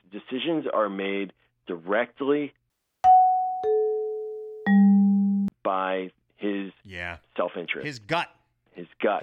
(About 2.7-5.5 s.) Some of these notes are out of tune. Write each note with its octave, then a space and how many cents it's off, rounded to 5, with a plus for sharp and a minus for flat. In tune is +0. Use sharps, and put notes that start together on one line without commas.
F#5 +5
A4 -35
G3 +20